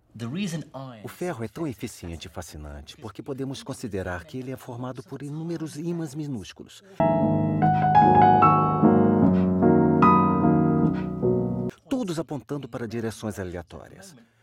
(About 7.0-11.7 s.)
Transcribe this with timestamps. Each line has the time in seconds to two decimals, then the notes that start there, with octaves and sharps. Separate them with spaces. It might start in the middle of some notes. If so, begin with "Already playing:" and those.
Already playing: A#1 G#2 D#3 A#3 E5 G#5 A#5
7.22 G#2 D#3 A#3
7.62 G#1 F#5
7.82 F#5
7.95 G#5
8.02 G#2 F#3 A#3 F#5
8.15 G#5
8.22 F#5
8.42 G#1 C#6 E6
8.82 G#2 F#3 A#3
9.22 F#2
9.62 D#3 F#3 A#3
10.02 F#2 B5 D#6
10.42 D#3 F#3 A#3
10.82 B1
11.23 B2 F#3 A#3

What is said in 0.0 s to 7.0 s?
O ferro é tão eficiente e fascinante porque podemos considerar que ele é formado por inúmeros ímãs minúsculos,